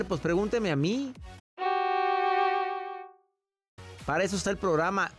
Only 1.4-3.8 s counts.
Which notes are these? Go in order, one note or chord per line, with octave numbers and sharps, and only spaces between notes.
F#4 G4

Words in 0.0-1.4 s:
Pues pregúnteme a mí.